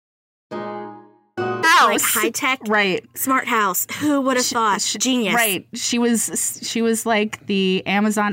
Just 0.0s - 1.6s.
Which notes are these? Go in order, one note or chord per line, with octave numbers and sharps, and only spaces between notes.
A#2 G#3 D#4
A#2 G#3 D#4 F#4 F#5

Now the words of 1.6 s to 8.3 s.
House. high tech right. Smart House. Who would have thought? Genius. Right. She was she was like the Amazon